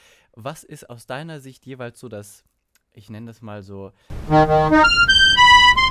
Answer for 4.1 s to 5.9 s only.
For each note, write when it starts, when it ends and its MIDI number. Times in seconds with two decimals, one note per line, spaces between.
4.30 4.43 51
4.47 4.68 51
4.71 4.83 63
4.84 5.04 89
5.09 5.34 91
5.37 5.71 83
5.77 5.88 84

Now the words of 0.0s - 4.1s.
Was ist aus deiner Sicht jeweils so das, ich nenne das mal so,